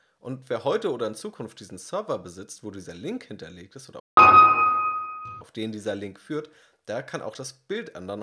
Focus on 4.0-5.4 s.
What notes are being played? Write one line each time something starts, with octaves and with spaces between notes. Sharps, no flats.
D#6 D#7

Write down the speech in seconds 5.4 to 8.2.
auf den dieser Link führt, der kann auch das Bild ändern.